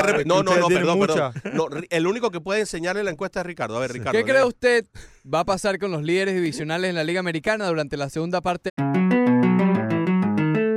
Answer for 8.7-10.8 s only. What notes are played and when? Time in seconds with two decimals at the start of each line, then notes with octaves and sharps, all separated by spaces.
8.78 C#3
8.94 F#3
9.11 B3
9.27 B2
9.43 F#3
9.59 G3
9.75 A2
9.90 E3
10.07 F#3
10.22 G#2
10.38 D#3
10.55 A3